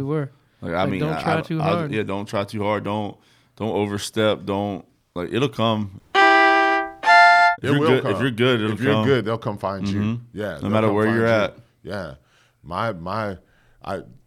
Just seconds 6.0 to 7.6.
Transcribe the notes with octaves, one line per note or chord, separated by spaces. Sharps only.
E4 G4
F5 A5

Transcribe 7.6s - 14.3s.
If It you're will good, come. if you're good, it'll if you're come. good, they'll come find you. Mhm. Yeah, No matter where you're you. at. Yeah, my my I've